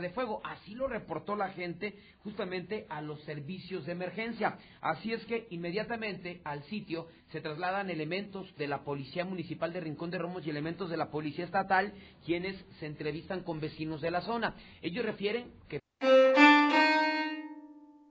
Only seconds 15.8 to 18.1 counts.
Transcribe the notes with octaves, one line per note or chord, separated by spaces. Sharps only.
C4
D4
D#4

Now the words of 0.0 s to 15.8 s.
de fuego. Así lo reportó la gente justamente a los servicios de emergencia. Así es que inmediatamente al sitio se trasladan elementos de la Policía Municipal de Rincón de Romos y elementos de la Policía Estatal, quienes se entrevistan con vecinos de la zona. Ellos refieren que